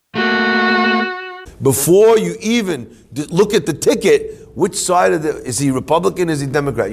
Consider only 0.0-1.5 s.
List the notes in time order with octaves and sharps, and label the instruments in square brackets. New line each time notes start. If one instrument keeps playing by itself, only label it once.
[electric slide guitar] A3 A#3 [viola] F#4